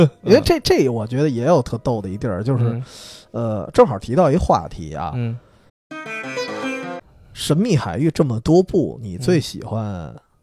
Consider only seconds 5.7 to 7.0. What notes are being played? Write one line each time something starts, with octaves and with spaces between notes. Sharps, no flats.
D#4
A3
C3
B4
G#2
C4
F3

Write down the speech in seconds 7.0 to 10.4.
神秘海域这么多部，你最喜欢？